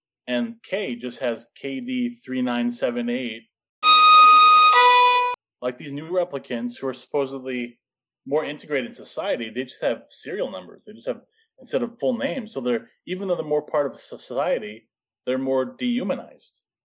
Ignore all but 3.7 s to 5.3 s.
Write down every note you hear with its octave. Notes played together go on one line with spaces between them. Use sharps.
D#6
B4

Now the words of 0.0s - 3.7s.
and K just has KD three nine seven eight.